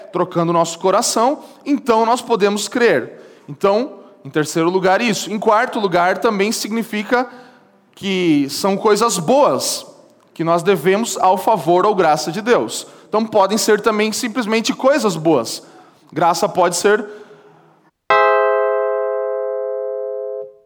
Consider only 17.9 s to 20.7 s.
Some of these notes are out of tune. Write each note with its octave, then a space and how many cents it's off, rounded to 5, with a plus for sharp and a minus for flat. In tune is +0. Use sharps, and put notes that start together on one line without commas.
G#4 +0 C5 +0 E5 -10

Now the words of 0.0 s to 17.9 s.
trocando nosso coração, então nós podemos crer. Então, em terceiro lugar, isso. Em quarto lugar, também significa que são coisas boas que nós devemos ao favor ou graça de Deus. Então, podem ser também simplesmente coisas boas. Graça pode ser